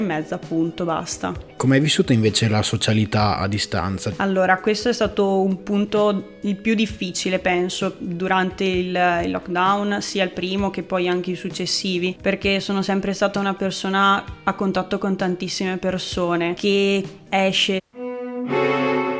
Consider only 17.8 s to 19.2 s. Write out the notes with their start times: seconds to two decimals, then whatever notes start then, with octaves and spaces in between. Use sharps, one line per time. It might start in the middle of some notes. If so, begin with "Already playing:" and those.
17.96 B3
18.47 C#3 C4 C#4 F#4 G#4 A4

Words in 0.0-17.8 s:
e mezza appunto, basta. Come hai vissuto invece la socialità a distanza? Allora, questo è stato un punto il più difficile, penso, durante il, il lockdown, sia il primo che poi anche i successivi, perché sono sempre stata una persona a contatto con tantissime persone che esce